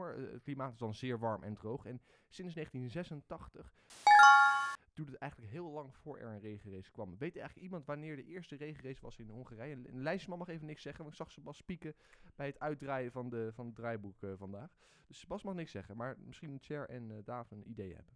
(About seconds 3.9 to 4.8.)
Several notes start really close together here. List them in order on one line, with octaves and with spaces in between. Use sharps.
G#5 A6 G#6 F6 C#6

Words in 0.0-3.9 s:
Eh, het klimaat is dan zeer warm en droog. En sinds 1986